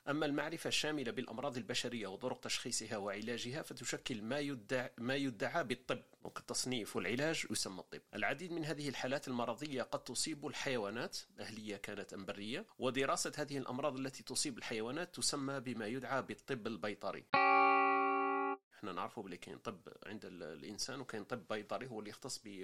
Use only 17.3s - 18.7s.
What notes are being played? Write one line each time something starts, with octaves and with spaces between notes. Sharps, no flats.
C#4 G4